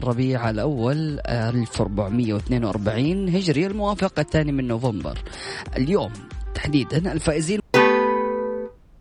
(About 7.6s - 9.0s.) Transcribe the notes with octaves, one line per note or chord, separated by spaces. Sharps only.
A3 B3 G4 B4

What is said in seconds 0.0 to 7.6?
ربيع الأول 1442 هجري الموافق الثاني من نوفمبر. اليوم تحديدا الفائزين